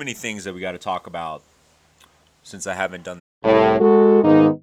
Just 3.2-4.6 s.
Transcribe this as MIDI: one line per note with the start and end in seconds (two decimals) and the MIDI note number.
3.44 3.75 36
3.44 3.75 45
3.80 4.22 56
3.80 4.22 66
3.80 4.22 69
4.24 4.48 44
4.24 4.48 51
4.24 4.48 56
4.24 4.48 58
4.24 4.48 59
4.24 4.48 63